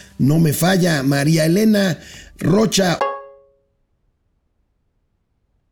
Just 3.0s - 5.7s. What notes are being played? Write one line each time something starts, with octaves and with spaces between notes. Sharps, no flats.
G#4 C#5